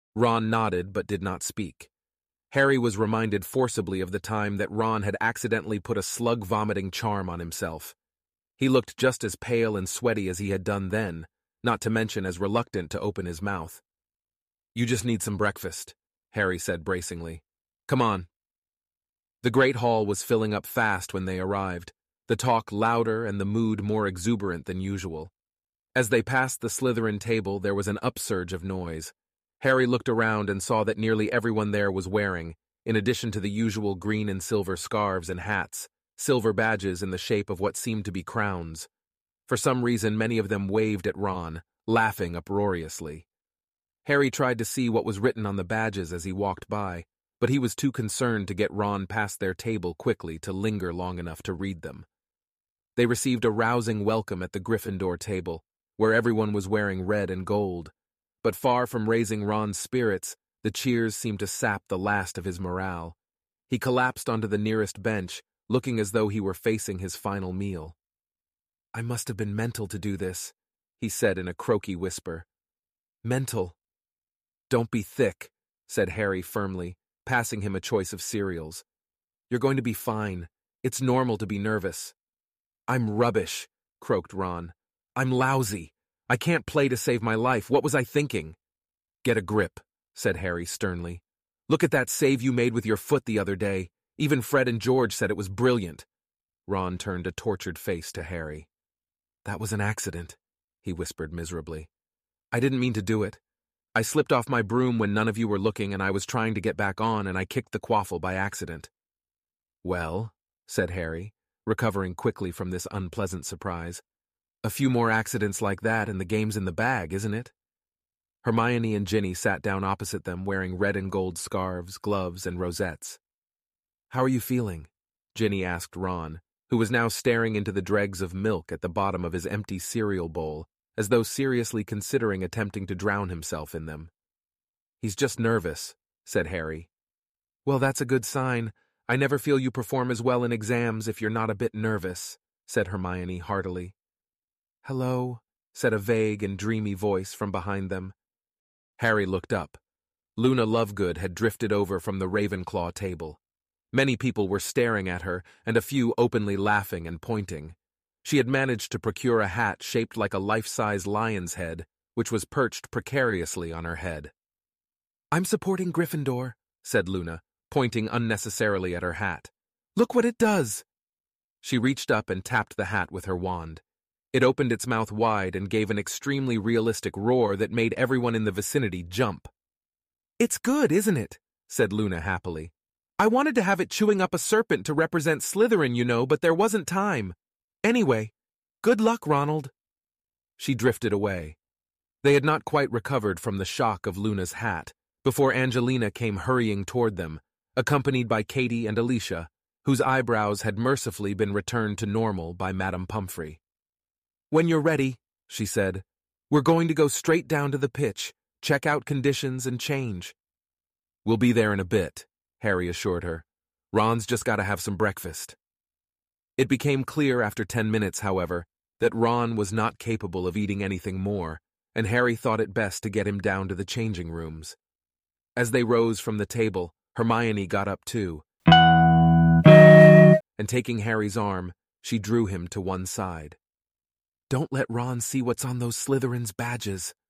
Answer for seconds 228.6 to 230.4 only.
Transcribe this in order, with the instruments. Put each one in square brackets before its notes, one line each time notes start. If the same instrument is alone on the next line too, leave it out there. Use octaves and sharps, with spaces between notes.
[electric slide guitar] E2 F#5
[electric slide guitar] D#3 F#3 [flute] D#5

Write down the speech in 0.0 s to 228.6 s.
Ron nodded but did not speak. Harry was reminded forcibly of the time that Ron had accidentally put a slug-vomiting charm on himself. He looked just as pale and sweaty as he had done then, not to mention as reluctant to open his mouth. You just need some breakfast, Harry said bracingly. Come on. The Great Hall was filling up fast when they arrived, the talk louder and the mood more exuberant than usual. As they passed the Slytherin table, there was an upsurge of noise. Harry looked around and saw that nearly everyone there was wearing, in addition to the usual green and silver scarves and hats, silver badges in the shape of what seemed to be crowns. For some reason, many of them waved at Ron, laughing uproariously. Harry tried to see what was written on the badges as he walked by, but he was too concerned to get Ron past their table quickly to linger long enough to read them. They received a rousing welcome at the Gryffindor table, where everyone was wearing red and gold, but far from raising Ron's spirits, the cheers seemed to sap the last of his morale. He collapsed onto the nearest bench, looking as though he were facing his final meal. I must have been mental to do this, he said in a croaky whisper. Mental. Don't be thick, said Harry firmly, passing him a choice of cereals. You're going to be fine. It's normal to be nervous. I'm rubbish, croaked Ron. I'm lousy. I can't play to save my life. What was I thinking? Get a grip, said Harry sternly. Look at that save you made with your foot the other day. Even Fred and George said it was brilliant. Ron turned a tortured face to Harry. That was an accident, he whispered miserably. I didn't mean to do it. I slipped off my broom when none of you were looking and I was trying to get back on and I kicked the quaffle by accident. Well, said Harry, recovering quickly from this unpleasant surprise. A few more accidents like that and the game's in the bag, isn't it? Hermione and Ginny sat down opposite them wearing red and gold scarves, gloves, and rosettes. How are you feeling? Ginny asked Ron, who was now staring into the dregs of milk at the bottom of his empty cereal bowl as though seriously considering attempting to drown himself in them. He's just nervous, said Harry. Well, that's a good sign. I never feel you perform as well in exams if you're not a bit nervous, said Hermione heartily. Hello, said a vague and dreamy voice from behind them. Harry looked up. Luna Lovegood had drifted over from the Ravenclaw table. Many people were staring at her, and a few openly laughing and pointing. She had managed to procure a hat shaped like a life-size lion's head, which was perched precariously on her head. I'm supporting Gryffindor, said Luna, pointing unnecessarily at her hat. Look what it does! She reached up and tapped the hat with her wand. It opened its mouth wide and gave an extremely realistic roar that made everyone in the vicinity jump. It's good, isn't it? said Luna happily. I wanted to have it chewing up a serpent to represent Slytherin, you know, but there wasn't time. Anyway, good luck, Ronald. She drifted away. They had not quite recovered from the shock of Luna's hat before Angelina came hurrying toward them, accompanied by Katie and Alicia, whose eyebrows had mercifully been returned to normal by Madame Pomfrey. When you're ready, she said, we're going to go straight down to the pitch, check out conditions, and change. We'll be there in a bit, Harry assured her. Ron's just got to have some breakfast. It became clear after ten minutes, however, that Ron was not capable of eating anything more, and Harry thought it best to get him down to the changing rooms. As they rose from the table, Hermione got up too,